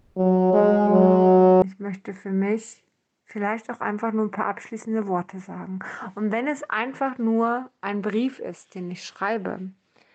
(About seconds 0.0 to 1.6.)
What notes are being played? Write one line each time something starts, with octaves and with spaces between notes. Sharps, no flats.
F#3
G#3
F#3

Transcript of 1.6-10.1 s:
Ich möchte für mich vielleicht auch einfach nur ein paar abschließende Worte sagen. Und wenn es einfach nur ein Brief ist, den ich schreibe,